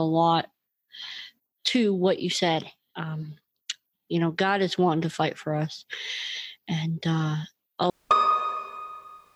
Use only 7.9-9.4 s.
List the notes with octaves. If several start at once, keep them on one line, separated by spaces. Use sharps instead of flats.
D#6